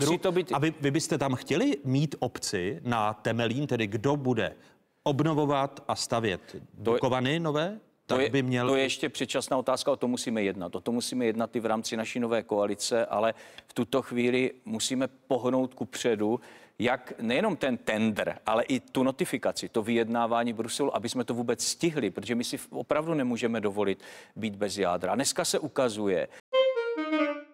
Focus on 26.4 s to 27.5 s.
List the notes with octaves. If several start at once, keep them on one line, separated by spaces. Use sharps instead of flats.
C5
A#4
D#4
D#4
D4